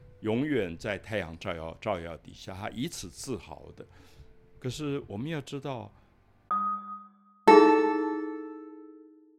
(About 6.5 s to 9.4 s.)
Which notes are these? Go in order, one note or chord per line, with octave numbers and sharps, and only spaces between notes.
D#6
D#4 E4 G#4 A4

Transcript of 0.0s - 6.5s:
永远在太阳照耀照耀底下，他以此自豪的。可是我们要知道，